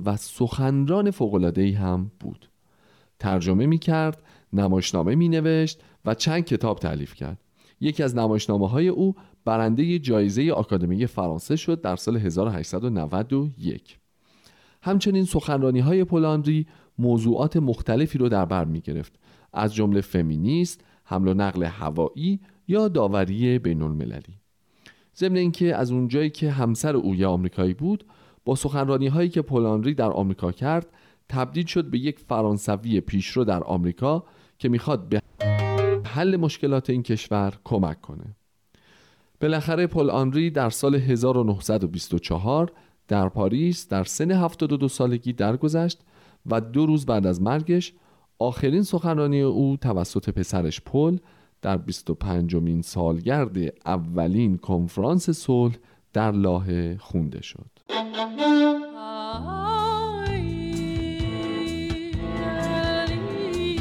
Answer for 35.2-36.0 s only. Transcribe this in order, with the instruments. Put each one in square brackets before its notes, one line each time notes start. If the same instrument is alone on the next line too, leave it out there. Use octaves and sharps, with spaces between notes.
[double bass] G#2 [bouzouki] D#4
[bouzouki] G4
G#3